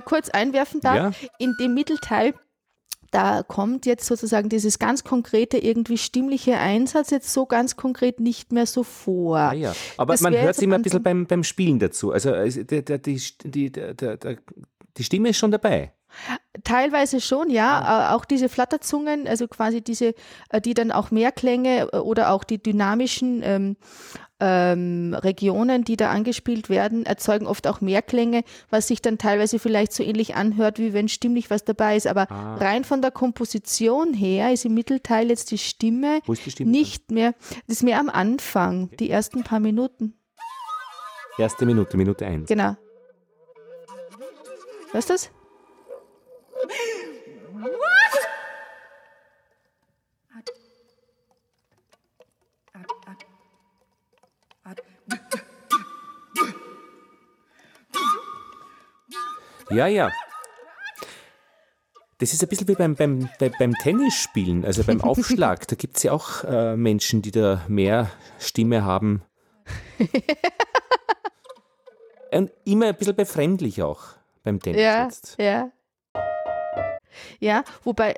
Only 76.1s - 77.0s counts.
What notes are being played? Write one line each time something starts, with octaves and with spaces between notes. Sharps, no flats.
D#5 F5
D#5 F5
F5
D5 E5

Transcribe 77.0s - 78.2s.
Ja, wobei,